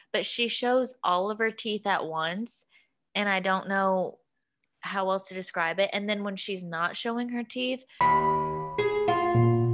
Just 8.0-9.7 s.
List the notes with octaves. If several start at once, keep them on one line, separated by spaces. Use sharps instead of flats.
D#2 B5
G#4
F4
A#2